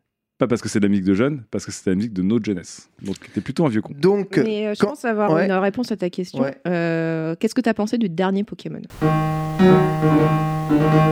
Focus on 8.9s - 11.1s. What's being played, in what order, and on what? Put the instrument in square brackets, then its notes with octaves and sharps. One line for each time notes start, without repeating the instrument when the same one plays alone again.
[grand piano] D#3
F#3
D#3
D#3
D3
D#3
D3
D#3
D#3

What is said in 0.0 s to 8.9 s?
Pas parce que c'est de la musique de jeunes, parce que c'est de la musique de notre jeunesse. Donc t'es plutôt un vieux con. Donc, Mais euh, je quand- pense avoir Ouais. une réponse à ta question. Ouais. Euh, Qu'est-ce que tu as pensé du dernier Pokémon?